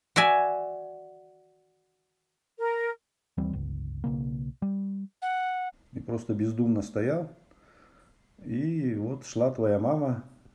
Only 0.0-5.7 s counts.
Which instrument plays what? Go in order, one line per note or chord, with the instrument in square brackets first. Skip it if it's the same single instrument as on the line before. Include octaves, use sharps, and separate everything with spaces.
[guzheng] F#4 D5 E5 G#5
[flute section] A#4
[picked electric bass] D#2 E3 G3 C4
G1 C#2
B1 C#3 A#3
G3
[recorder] F#5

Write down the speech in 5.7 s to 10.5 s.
и просто бездумно стоял. И вот шла твоя мама,